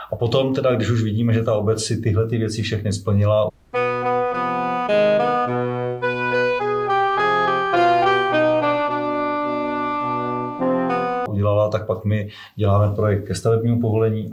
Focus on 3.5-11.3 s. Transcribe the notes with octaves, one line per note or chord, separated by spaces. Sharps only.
B2 B3
B3
C3 F3 B3
C3 D#3 G#3
B3
B2
B2 B4
B4
B2 G#4
G4
C3 F3 G#4
G4
B2 F4
G4
B2 D#4
D4
B2 D4
B2
B2
C3 F3 C4
B3